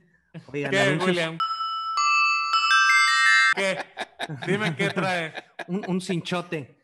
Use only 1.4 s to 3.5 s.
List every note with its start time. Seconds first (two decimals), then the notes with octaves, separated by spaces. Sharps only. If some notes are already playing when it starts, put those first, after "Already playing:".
Already playing: E6
1.97 D6
2.53 E6
2.71 G6
2.89 C7
3.08 A#6
3.26 A6